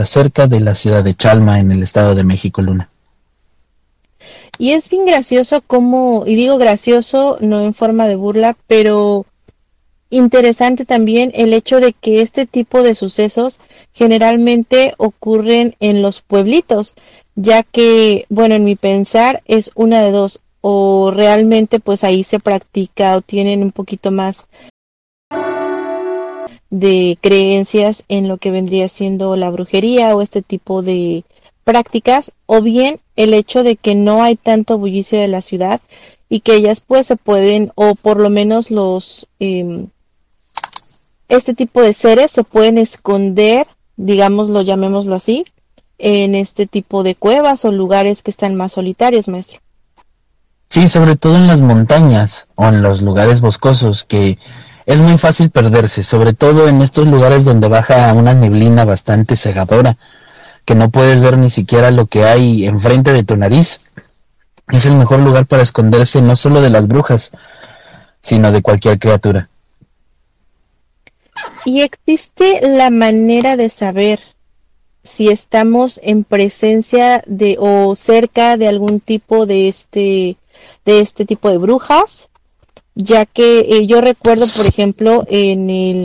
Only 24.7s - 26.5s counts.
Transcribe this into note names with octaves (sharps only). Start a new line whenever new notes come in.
D4 E4 F#4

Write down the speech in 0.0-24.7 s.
cerca de la ciudad de Chalma en el estado de México Luna. Y es bien gracioso como, y digo gracioso no en forma de burla, pero interesante también el hecho de que este tipo de sucesos generalmente ocurren en los pueblitos, ya que, bueno, en mi pensar es una de dos, o realmente pues ahí se practica o tienen un poquito más